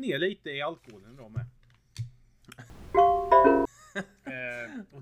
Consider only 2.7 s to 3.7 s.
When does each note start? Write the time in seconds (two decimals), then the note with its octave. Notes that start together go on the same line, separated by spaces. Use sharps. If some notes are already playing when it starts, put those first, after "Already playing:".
2.95 F#4 G4 F5 C#6
3.31 G4 C5 D5 E5 B5
3.44 C#4 F4 G#4 A#4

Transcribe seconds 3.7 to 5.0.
och